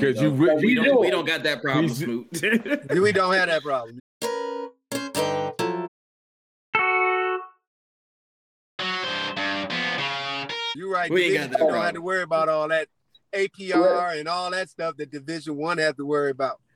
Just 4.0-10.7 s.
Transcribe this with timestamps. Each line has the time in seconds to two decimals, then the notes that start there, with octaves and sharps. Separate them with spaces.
4.22 C#4 A#4 B4
4.92 C#4 C5
5.15 G2 D3 D#4 B4 G5
5.59 F3 F#3 E4 A4
6.75 F#4 A4
8.80 F#3
9.04 G2 C5
9.37 G2
9.70 F3 B3
9.98 C#3
10.50 A#4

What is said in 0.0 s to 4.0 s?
Because you, though. re- we do. don't we don't got that problem, Smoot. We don't have that problem.